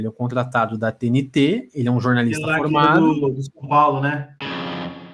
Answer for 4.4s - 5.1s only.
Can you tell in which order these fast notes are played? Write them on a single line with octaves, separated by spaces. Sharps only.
C#3 G#2 F2